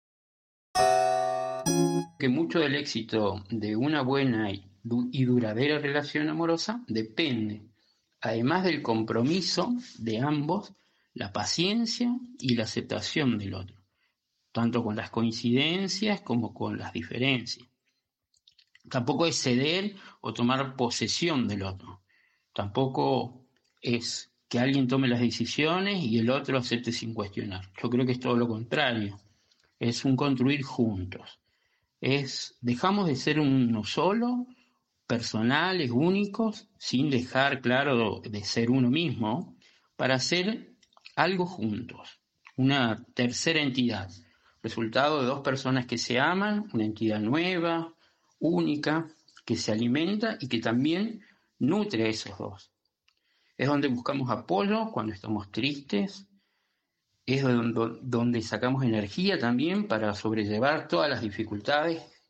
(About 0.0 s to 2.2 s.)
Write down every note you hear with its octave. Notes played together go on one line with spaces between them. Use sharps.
C3 F#4
E3 C#4 F4 G#5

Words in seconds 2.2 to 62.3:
que mucho del éxito de una buena duradera relación amorosa depende, además del compromiso de ambos, la paciencia y la aceptación del otro, tanto con las coincidencias como con las diferencias. Tampoco es ceder o tomar posesión del otro. Tampoco es que alguien tome las decisiones y el otro acepte sin cuestionar. Yo creo que es todo lo contrario. Es un construir juntos. Es dejamos de ser uno solo, personales, únicos, sin dejar claro de ser uno mismo, para hacer algo juntos, una tercera entidad, resultado de dos personas que se aman, una entidad nueva, única, que se alimenta y que también nutre a esos dos. Es donde buscamos apoyo cuando estamos tristes, es donde, sacamos energía también para sobrellevar todas las dificultades